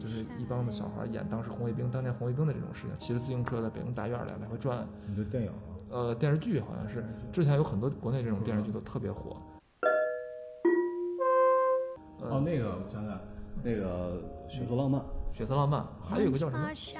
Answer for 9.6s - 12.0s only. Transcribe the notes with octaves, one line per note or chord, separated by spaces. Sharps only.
B4 D#5
F4
C5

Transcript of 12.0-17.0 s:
呃哦，那个我想想，那个《血色浪漫》，血色浪漫，还有一个叫什么